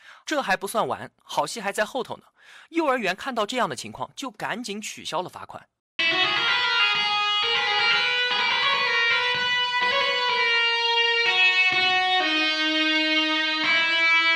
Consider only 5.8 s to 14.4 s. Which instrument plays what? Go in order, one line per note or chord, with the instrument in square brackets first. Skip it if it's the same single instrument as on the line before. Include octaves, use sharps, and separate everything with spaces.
[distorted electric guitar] E4
F#4
G#4
A#4
B4
A#4
G#4
G#4
A#4
B4
G#4
A#4
B4
G#4
A#4
B4
C#5
B4
A#4
B4
B4
B4
C#5
B4
A#4
F#4
F#4
D#4
E4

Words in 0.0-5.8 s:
这还不算完，好戏还在后头呢。幼儿园看到这样的情况，就赶紧取消了罚款。